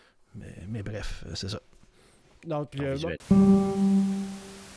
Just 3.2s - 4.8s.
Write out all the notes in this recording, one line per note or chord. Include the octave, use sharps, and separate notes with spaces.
G3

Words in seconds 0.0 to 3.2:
Mais, mais bref, euh, c'est ça. Donc, puis, euh.